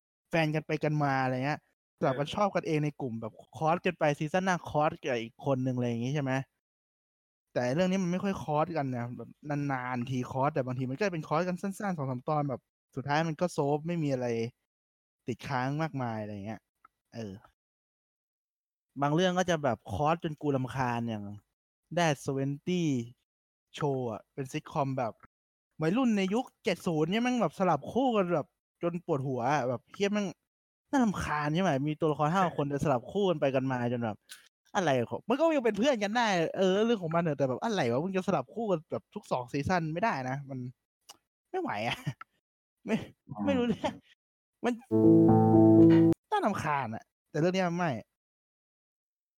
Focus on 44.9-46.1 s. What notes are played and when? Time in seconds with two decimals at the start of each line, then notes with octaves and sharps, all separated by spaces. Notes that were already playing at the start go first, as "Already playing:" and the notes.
Already playing: A2 A3 E4
45.03 E3
45.28 A2
45.53 E4
45.78 E3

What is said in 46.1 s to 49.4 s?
น่ารำคาญอะแต่เรื่องเนี้ยไม่